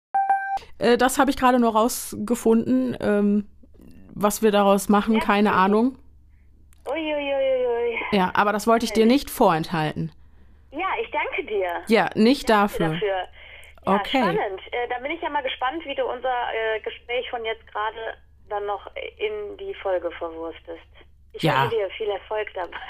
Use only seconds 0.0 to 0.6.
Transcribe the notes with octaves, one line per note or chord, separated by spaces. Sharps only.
G5
G5